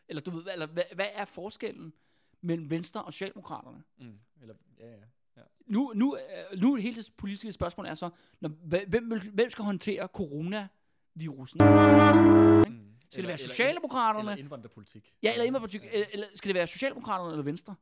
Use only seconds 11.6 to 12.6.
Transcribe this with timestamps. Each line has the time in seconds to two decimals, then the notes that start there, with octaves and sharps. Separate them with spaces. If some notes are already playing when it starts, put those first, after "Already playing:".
Already playing: G#2 D4
12.13 E4